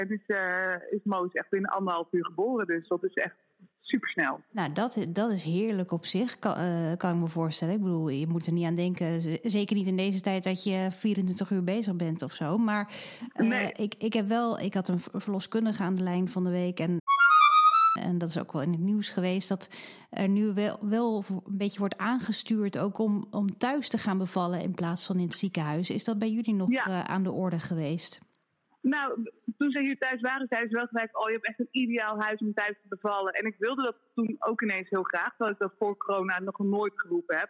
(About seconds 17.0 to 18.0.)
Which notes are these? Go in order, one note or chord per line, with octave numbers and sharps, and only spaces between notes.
C#6
F6
D#6
D6
D#6
D#6
E6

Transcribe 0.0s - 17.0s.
En uh, is Moos echt binnen anderhalf uur geboren. Dus dat is echt supersnel. Nou, dat, dat is heerlijk op zich, kan, uh, kan ik me voorstellen. Ik bedoel, je moet er niet aan denken, zeker niet in deze tijd dat je 24 uur bezig bent of zo. Maar uh, nee. ik, ik heb wel, ik had een verloskundige aan de lijn van de week en,